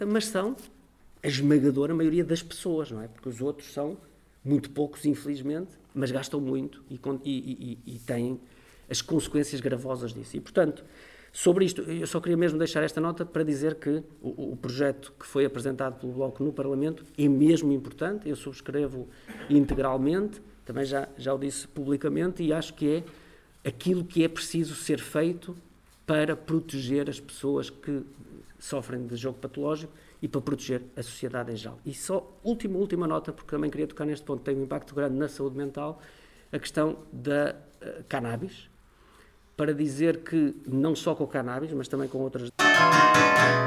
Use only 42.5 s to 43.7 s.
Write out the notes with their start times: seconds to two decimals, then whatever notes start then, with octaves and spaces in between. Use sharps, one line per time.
42.59 F#3 A3 D4 A4 D#5
42.74 E3 F4 G#5
42.92 A#3 D#4 F4 F#4 G#4
43.14 G#3 C#4 D4 A4 B4
43.36 B2 A3 C#4 G#4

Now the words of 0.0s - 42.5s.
mas são a esmagadora maioria das pessoas, não é? Porque os outros são muito poucos, infelizmente, mas gastam muito e, e, e, e têm as consequências gravosas disso. E, portanto, sobre isto, eu só queria mesmo deixar esta nota para dizer que o, o, projeto que foi apresentado pelo Bloco no Parlamento é mesmo importante, eu subscrevo integralmente Também já, já o disse publicamente e acho que é aquilo que é preciso ser feito para proteger as pessoas que sofrem de jogo patológico e para proteger a sociedade em geral. E só última, última nota, porque também queria tocar neste ponto, tem um impacto grande na saúde mental, a questão da uh, cannabis, para dizer que não só com o cannabis, mas também com outras